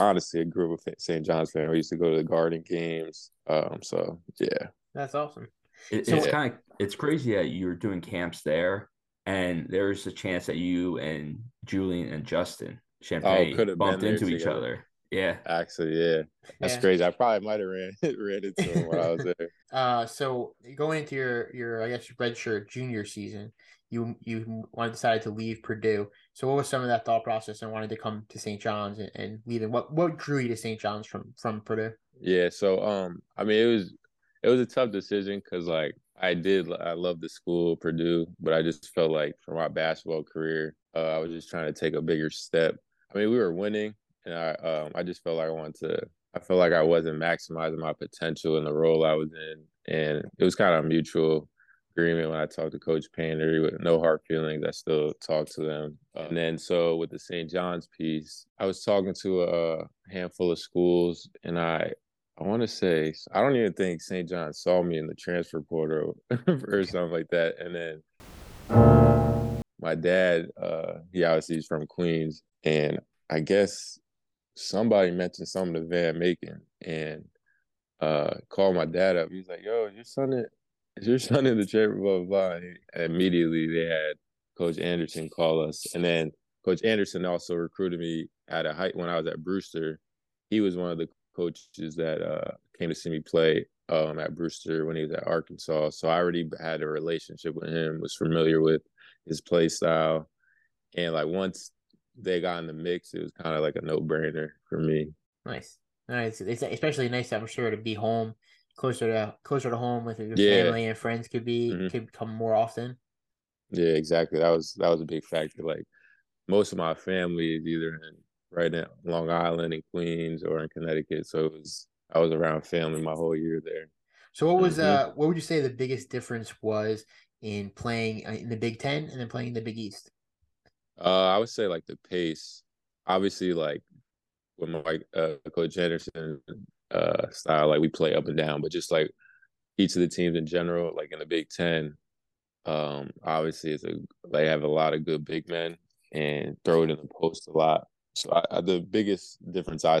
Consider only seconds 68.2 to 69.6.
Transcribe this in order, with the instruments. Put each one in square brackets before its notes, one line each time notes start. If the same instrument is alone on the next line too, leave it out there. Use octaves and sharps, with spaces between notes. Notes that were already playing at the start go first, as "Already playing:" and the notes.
[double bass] D2 A#2